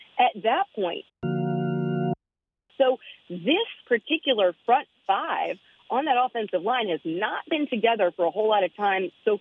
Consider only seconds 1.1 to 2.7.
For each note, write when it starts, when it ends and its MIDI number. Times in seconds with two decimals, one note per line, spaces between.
1.23 2.13 50
1.23 2.13 53
1.23 2.13 58
1.23 2.13 66
1.23 2.13 77